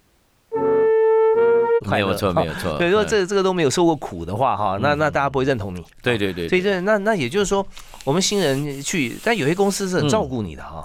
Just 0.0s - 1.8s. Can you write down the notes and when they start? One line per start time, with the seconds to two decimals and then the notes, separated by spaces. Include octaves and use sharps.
0.54 F#2 C#3 F#3 B3 A4
1.35 B2 F#3 A#3 A#4